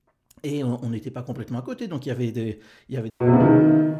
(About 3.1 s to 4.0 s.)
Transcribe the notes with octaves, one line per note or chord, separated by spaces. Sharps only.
B2
C3
C#3
D#3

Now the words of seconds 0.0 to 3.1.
Et on n'était pas complètement à côté, donc il y avait des, il y avait